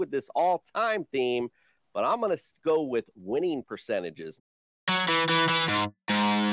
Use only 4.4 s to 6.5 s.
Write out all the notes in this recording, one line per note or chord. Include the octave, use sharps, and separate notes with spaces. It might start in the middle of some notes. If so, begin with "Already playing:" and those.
F#3
E3
E3
E3
G#2
G#2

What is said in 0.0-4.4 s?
with this all time theme, but I'm going to go with winning percentages